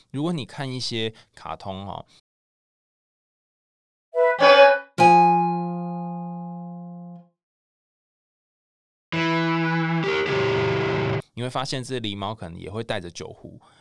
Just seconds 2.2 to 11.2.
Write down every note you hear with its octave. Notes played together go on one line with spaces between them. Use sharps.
B4 E5
C4 C#4 B4 C#5 G#5
F3 G#5
E3
G4 A#4
C#3 E3 F#3 G4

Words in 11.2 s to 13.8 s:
你会发现这狸猫可能也会带着酒壶，